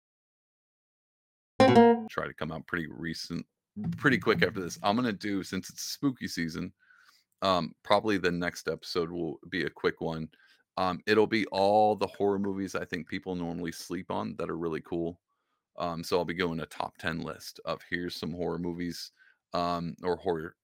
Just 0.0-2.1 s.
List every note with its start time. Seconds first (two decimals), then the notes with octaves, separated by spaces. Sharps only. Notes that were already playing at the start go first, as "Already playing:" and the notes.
1.60 C4
1.68 B2
1.75 A#3